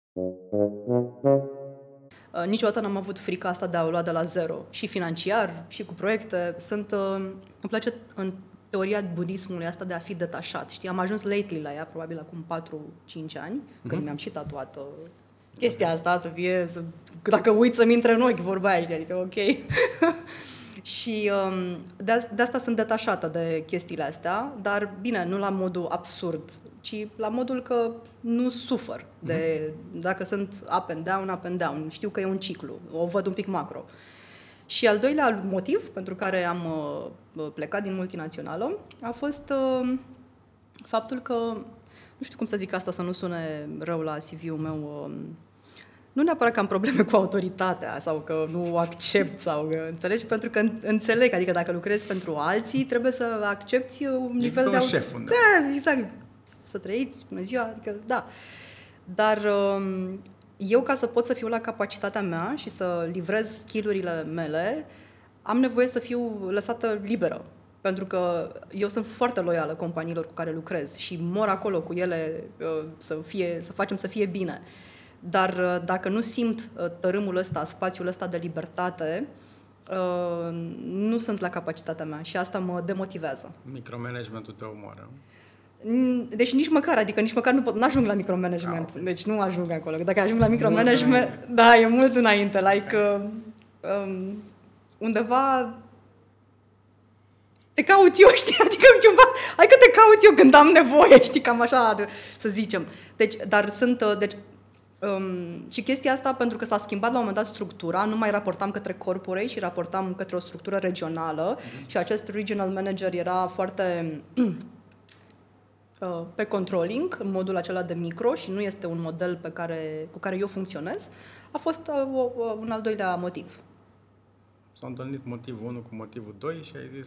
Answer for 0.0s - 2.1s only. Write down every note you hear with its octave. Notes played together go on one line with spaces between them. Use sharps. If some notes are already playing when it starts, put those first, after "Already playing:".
F#2
G#2
B2
C#3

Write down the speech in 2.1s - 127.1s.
Uh, niciodată n-am avut frica asta de a o lua de la zero. Și financiar, și cu proiecte. Sunt, uh, îmi place în teoria budismului asta de a fi detașat. Știi, am ajuns lately la ea, probabil acum 4-5 ani, mm-hmm. când mi-am și tatuat uh, chestia asta, să fie, să, dacă uit să-mi intre în ochi vorba aia, știi, adică ok. și um, de, de asta sunt detașată de chestiile astea, dar bine, nu la modul absurd ci la modul că nu sufăr de mhm. dacă sunt up and down, up and down. Știu că e un ciclu, o văd un pic macro. Și al doilea motiv pentru care am uh, plecat din multinațională a fost uh, faptul că, nu știu cum să zic asta să nu sune rău la CV-ul meu, uh, nu neapărat că am probleme cu autoritatea sau că nu accept sau că, înțelegi, pentru că înțeleg, adică dacă lucrezi pentru alții, trebuie să accepti un nivel de autoritate. Da, exact să trăiți, bună ziua, adică da. Dar um, eu ca să pot să fiu la capacitatea mea și să livrez skillurile mele, am nevoie să fiu lăsată liberă. Pentru că eu sunt foarte loială companiilor cu care lucrez și mor acolo cu ele uh, să, fie, să facem să fie bine. Dar uh, dacă nu simt uh, tărâmul ăsta, spațiul ăsta de libertate, nu sunt la capacitatea mea și asta mă demotivează. Micromanagementul te omoară. Deci nici măcar, adică nici măcar nu pot, nu ajung la micromanagement. Ah, deci nu ajung acolo. Dacă ajung la micromanagement, da, e mult înainte. Like, uh, um, undeva te caut eu, știi? Adică ceva, hai că te caut eu când am nevoie, știi? Cam așa, să zicem. Deci, dar sunt, uh, deci, Um, și chestia asta, pentru că s-a schimbat la un moment dat structura, nu mai raportam către corporate și raportam către o structură regională mm-hmm. și acest regional manager era foarte Uh, pe controlling, în modul acela de micro și nu este un model pe care, cu care eu funcționez, a fost uh, o, o, un al doilea motiv. S-a întâlnit motivul 1 cu motivul 2 și ai zis...